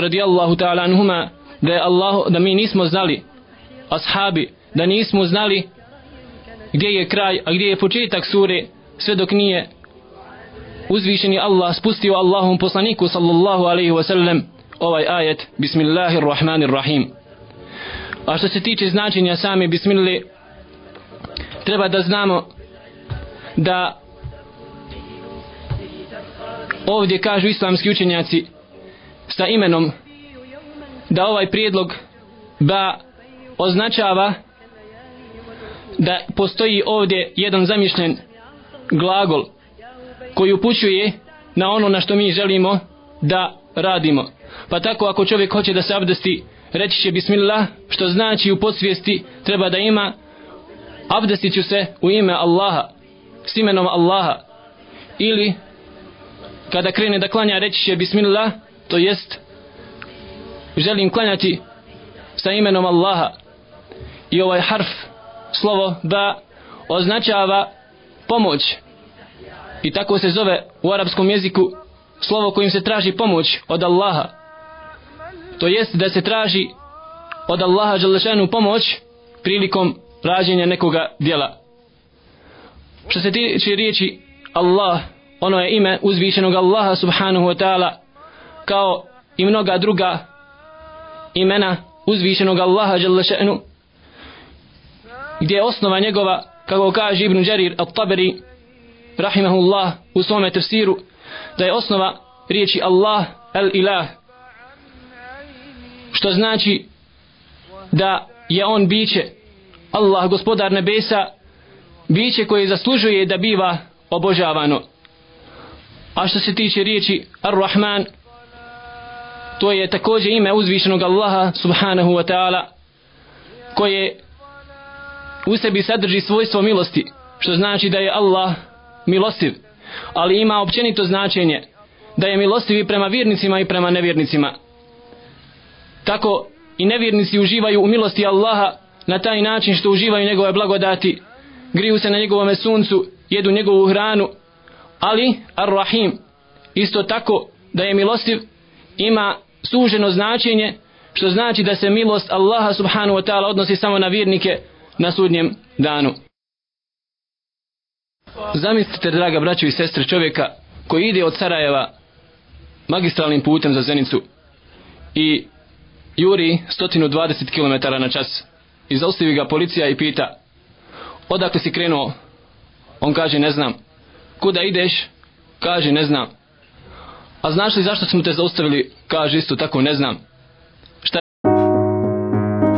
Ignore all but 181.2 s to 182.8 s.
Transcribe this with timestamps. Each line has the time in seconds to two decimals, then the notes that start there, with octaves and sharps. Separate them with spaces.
181.44 G#2 D#4 F#4
181.74 G#2
182.03 G#2
182.33 G#2
182.62 C4 D#4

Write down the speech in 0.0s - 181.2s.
radijallahu ta'ala anhuma da je Allah da mi nismo znali ashabi da nismo znali gdje je kraj a gdje je početak sure sve dok nije uzvišeni Allah spustio Allahom poslaniku sallallahu alaihi wasallam sallam ovaj ajet Bismillahirrahmanirrahim a što se tiče značenja same Bismillah treba da znamo da ovdje kažu islamski učenjaci sa imenom da ovaj prijedlog ba označava da postoji ovdje jedan zamišljen glagol koji upućuje na ono na što mi želimo da radimo. Pa tako ako čovjek hoće da se abdesti, reći će bismillah, što znači u podsvijesti treba da ima abdestit ću se u ime Allaha, s imenom Allaha. Ili kada krene da klanja reći će bismillah, to jest želim klanjati sa imenom Allaha. I ovaj harf, slovo ba, označava pomoć i tako se zove u arapskom jeziku slovo kojim se traži pomoć od Allaha to jest da se traži od Allaha Đalešanu pomoć prilikom rađenja nekoga djela. Što se tiče riječi Allah ono je ime uzvišenog Allaha subhanahu wa ta'ala kao i mnoga druga imena uzvišenog Allaha Đalešanu gdje je osnova njegova kako kaže Ibn Đarir al-Taberi rahimahullah u svome tefsiru da je osnova riječi Allah el ilah što znači da je on biće Allah gospodar nebesa biće koje zaslužuje da biva obožavano. A što se tiče riječi Ar-Rahman to je također ime uzvišenog Allaha subhanahu wa ta'ala koje u sebi sadrži svojstvo milosti što znači da je Allah milostiv. Ali ima općenito značenje da je milostiv i prema vjernicima i prema nevjernicima tako i nevjernici uživaju u milosti Allaha na taj način što uživaju njegove blagodati griju se na njegovom suncu jedu njegovu hranu ali Ar-Rahim isto tako da je milostiv ima suženo značenje što znači da se milost Allaha subhanahu wa ta'ala odnosi samo na vjernike na sudnjem danu. Zamislite draga braćo i sestre čovjeka koji ide od Sarajeva magistralnim putem za Zenicu i juri 120 km na čas. I zaustavi ga policija i pita odakle si krenuo? On kaže ne znam. Kuda ideš? Kaže ne znam. A znaš li zašto smo te zaustavili? Kaže isto tako ne znam. Šta